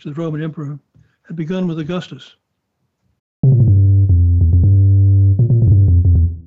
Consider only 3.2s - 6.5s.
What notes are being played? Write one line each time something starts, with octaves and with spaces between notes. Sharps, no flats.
C3
A#2
A2
G2
F2
E2
F2
G2
A#2
A#2
A2
F2
G2
F2
F2
E2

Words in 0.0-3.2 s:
to the Roman emperor had begun with Augustus.